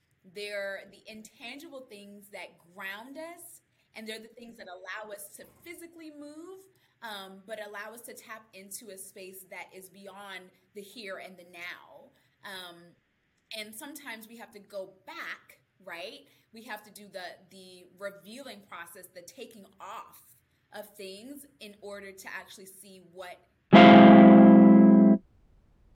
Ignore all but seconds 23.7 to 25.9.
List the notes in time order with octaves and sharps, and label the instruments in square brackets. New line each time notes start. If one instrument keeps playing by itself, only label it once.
[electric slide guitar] F#3 G#3 C4 E4 C5 F5